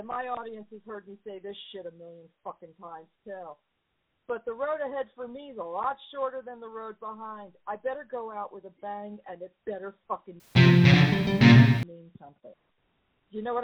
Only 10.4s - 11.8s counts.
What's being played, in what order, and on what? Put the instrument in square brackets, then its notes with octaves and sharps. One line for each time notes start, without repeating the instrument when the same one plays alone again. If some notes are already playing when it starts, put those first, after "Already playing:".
[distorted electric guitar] C3 [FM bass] F3
[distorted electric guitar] C#3
D3
[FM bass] G3
G3
[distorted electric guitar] A#2 [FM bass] C#3
[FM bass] C3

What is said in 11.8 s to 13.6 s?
mean something. Do you know what